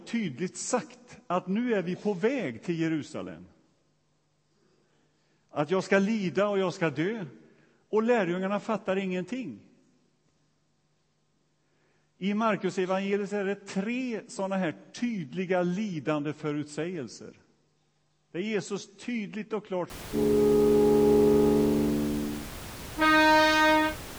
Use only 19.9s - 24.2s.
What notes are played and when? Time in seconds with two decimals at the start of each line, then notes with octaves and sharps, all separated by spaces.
20.14 D2 G#4
22.99 D#4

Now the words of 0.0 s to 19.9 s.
tydligt sagt att nu är vi på väg till Jerusalem. Att jag ska lida och jag ska dö. Och lärjungarna fattar ingenting. I Markus evangeliet är det tre sådana här tydliga lidande förutsägelser. Där Jesus tydligt och klart